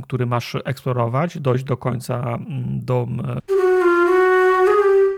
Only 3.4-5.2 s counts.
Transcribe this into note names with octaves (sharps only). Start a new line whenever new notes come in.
G4
F#4
F4
F#4
G#4
G4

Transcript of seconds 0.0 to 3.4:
który masz eksplorować, dojść do końca, mm, do,